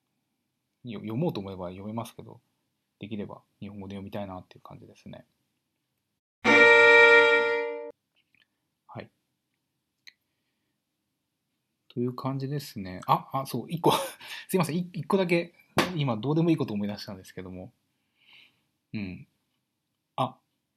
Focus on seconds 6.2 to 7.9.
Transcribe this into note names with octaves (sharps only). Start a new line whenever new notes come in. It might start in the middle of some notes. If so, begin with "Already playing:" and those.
D4 A#4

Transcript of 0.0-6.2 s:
読もうと思えば読めますけど、できれば日本語で読みたいなっていう感じですね。